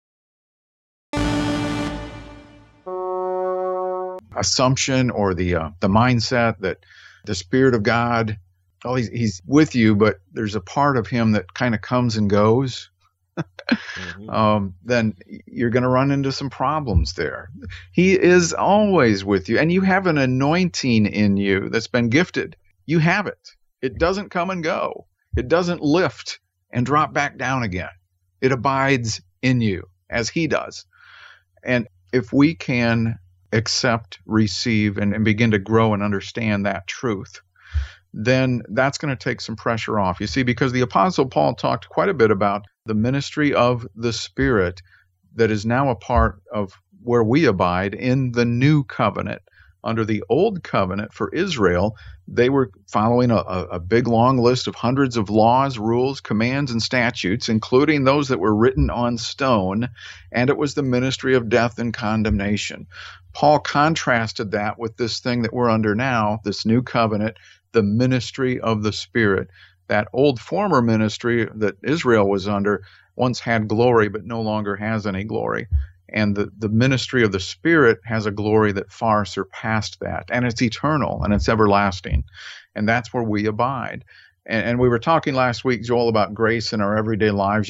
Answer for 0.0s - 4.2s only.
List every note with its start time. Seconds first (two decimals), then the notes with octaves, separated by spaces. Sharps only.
1.13 A1 D4
2.87 F#3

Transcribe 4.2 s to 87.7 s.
assumption or the uh, the mindset that the Spirit of God well, he's, he's with you, but there's a part of him that kind of comes and goes mm-hmm. um, then you're going to run into some problems there. He is always with you, and you have an anointing in you that's been gifted. You have it. It doesn't come and go, it doesn't lift and drop back down again. It abides in you as He does. And if we can accept, receive, and, and begin to grow and understand that truth, then that's going to take some pressure off. You see, because the Apostle Paul talked quite a bit about the ministry of the Spirit that is now a part of where we abide in the new covenant. Under the old covenant for Israel, they were following a, a, big long list of hundreds of laws, rules, commands, and statutes, including those that were written on stone, and it was the ministry of death and condemnation. Paul contrasted that with this thing that we're under now, this new covenant, the ministry of the Spirit. That old former ministry that Israel was under once had glory, but no longer has any glory. And the, the ministry of the Spirit has a glory that far surpassed that. And it's eternal and it's everlasting. And that's where we abide and, and, we were talking last week, Joel, about grace in our everyday lives.